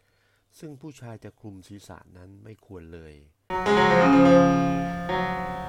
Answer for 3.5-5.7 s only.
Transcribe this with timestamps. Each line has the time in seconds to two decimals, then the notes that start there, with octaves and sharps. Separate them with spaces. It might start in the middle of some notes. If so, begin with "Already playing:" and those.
Already playing: F#3
3.66 G#3
3.77 F#3
3.90 F3
4.01 C#3
4.13 F3
4.25 F3
5.09 F#3